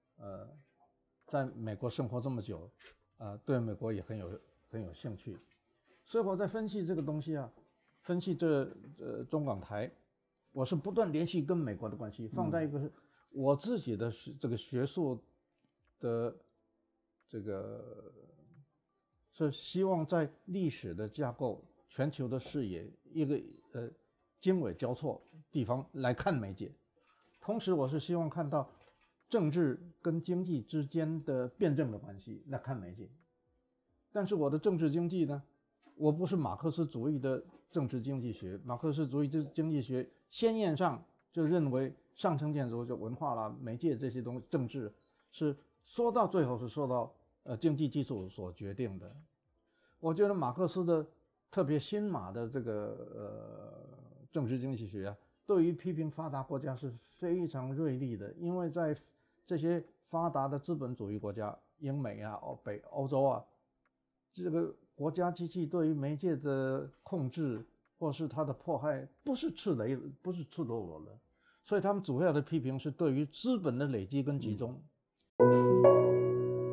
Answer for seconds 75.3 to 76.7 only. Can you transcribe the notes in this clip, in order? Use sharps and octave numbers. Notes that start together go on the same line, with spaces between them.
B2 B4
F#3
C#5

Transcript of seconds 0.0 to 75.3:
呃，在美国生活这么久，呃，对美国也很有很有兴趣，所以我在分析这个东西啊，分析这呃中港台，我是不断联系跟美国的关系，放在一个我自己的这个学术的这个是希望在历史的架构。全球的视野，一个呃经纬交错地方来看媒介，同时我是希望看到政治跟经济之间的辩证的关系来看媒介。但是我的政治经济呢，我不是马克思主义的政治经济学，马克思主义这经济学先验上就认为上层建筑就文化啦、媒介这些东西，政治是说到最后是受到呃经济基础所决定的。我觉得马克思的。特别新马的这个呃政治经济学啊，对于批评发达国家是非常锐利的，因为在这些发达的资本主义国家，英美啊、欧北欧洲啊，这个国家机器对于媒介的控制或是它的迫害，不是赤雷，不是赤裸裸的，所以他们主要的批评是对于资本的累积跟集中，嗯、